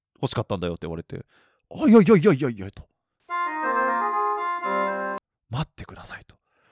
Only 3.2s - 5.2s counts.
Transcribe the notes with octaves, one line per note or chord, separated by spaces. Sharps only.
F4 F5
D#4 D#5
A#3 C4 F4 C5
C4 C5
A#3 A#4
G#4
G#4
F4 F5
G3 C4 F4 F5
C4 C5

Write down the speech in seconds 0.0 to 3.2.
欲しかったんだよって言われて、あ、いやいやいやいやいや、と。